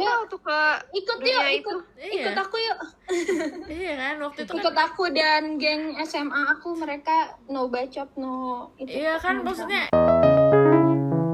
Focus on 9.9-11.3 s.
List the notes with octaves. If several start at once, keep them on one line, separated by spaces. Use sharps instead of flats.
E2 D#5
E5
C#3 D#5
D#5
C#3 G#4
D#4
E4
C#3
E3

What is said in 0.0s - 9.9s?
Ya. waktu ke Ikut yuk, ikut. itu. Iya. Ikut aku yuk. iya kan waktu itu Ikut kan aku dan geng SMA aku mereka no bacot no itu. Iya kan no maksudnya